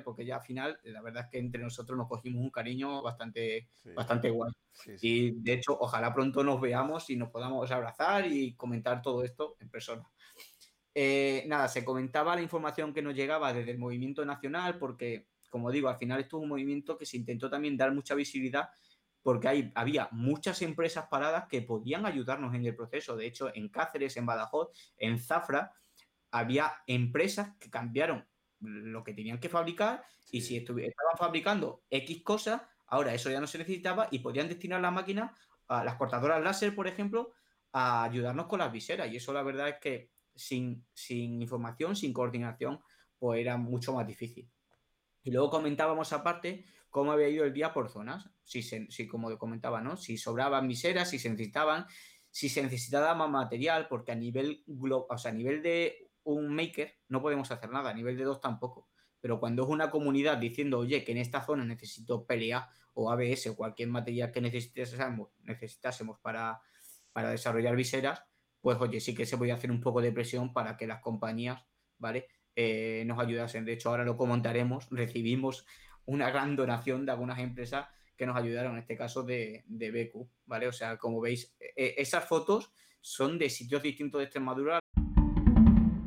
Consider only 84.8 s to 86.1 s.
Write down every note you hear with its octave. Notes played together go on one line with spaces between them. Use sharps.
D4
D4
D4
B3
A3
G3
E3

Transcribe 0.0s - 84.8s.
Porque ya al final, la verdad es que entre nosotros nos cogimos un cariño bastante, bastante guay. y de hecho, ojalá pronto nos veamos y nos podamos abrazar y comentar todo esto en persona. Eh, nada, se comentaba la información que nos llegaba desde el movimiento nacional, porque, como digo, al final esto es un movimiento que se intentó también dar mucha visibilidad porque hay, había muchas empresas paradas que podían ayudarnos en el proceso. De hecho, en Cáceres, en Badajoz, en Zafra, había empresas que cambiaron lo que tenían que fabricar y si estaban fabricando X cosas, ahora eso ya no se necesitaba y podían destinar la máquina a las cortadoras láser, por ejemplo, a ayudarnos con las viseras. Y eso la verdad es que sin, sin información, sin coordinación, pues era mucho más difícil. Y luego comentábamos aparte cómo había ido el día por zonas, si, si como comentaba, ¿no? Si sobraban miseras, si se necesitaban, si se necesitaba más material, porque a nivel, o sea, a nivel de un maker no podemos hacer nada, a nivel de dos tampoco. Pero cuando es una comunidad diciendo, oye, que en esta zona necesito PLA o ABS o cualquier material que necesitásemos, necesitásemos para, para desarrollar viseras, pues oye, sí que se puede hacer un poco de presión para que las compañías, ¿vale? Eh, nos ayudasen. De hecho, ahora lo comentaremos, recibimos una gran donación de algunas empresas que nos ayudaron, en este caso de, de ¿vale? O sea, como veis, e, e, esas fotos son de sitios distintos de Extremadura a